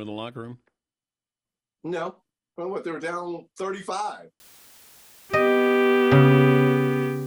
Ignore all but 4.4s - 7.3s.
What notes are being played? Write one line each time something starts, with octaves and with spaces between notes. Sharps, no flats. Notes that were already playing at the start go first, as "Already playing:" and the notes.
B3 G4 D#5
C#3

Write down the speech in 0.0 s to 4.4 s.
the locker room? No. Well, what? They were down 35.